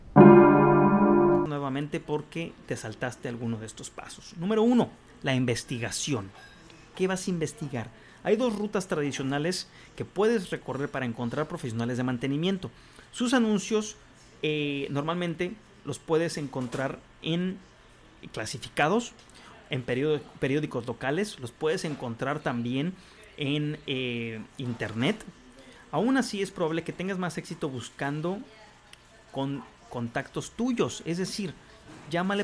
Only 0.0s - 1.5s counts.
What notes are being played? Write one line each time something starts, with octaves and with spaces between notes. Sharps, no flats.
D3 G3 G#3 F4